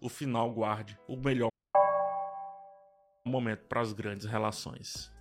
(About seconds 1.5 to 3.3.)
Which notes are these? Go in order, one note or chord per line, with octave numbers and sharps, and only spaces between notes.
D5 G5 B5 C#6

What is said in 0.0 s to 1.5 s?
o final guarde o melhor